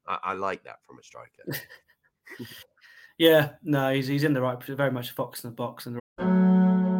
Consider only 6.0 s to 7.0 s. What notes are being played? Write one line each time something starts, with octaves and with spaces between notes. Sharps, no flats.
F#3 A3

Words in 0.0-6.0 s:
I, I like that from a striker. Yeah, no, he's he's in the right, very much fox in the box in the